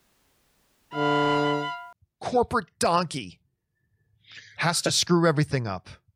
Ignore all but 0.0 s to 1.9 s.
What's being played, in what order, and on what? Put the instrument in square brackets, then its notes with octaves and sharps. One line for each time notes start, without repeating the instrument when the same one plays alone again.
[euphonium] D3 [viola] F5 B5